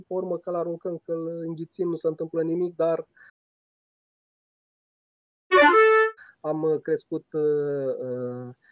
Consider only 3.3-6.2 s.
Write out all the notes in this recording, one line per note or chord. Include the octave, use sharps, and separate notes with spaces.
F#4
D5
D4
F4
A4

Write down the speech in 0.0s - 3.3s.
pe urmă că l-aruncăm, că îl înghițim, nu se întâmplă nimic, dar